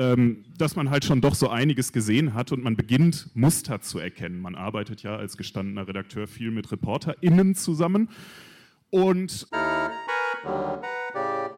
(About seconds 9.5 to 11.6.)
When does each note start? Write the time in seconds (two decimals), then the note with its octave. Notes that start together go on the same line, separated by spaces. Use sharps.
9.53 D#2 D#4 E4 A4 A#5 F6
9.91 A#5
10.08 A#4 B4 G#5 A#5 B5 C#6
10.44 D#2 D3 D#3 F#3 G3
10.83 B4 F#5 A#5
11.15 A2 C#3 G4 D5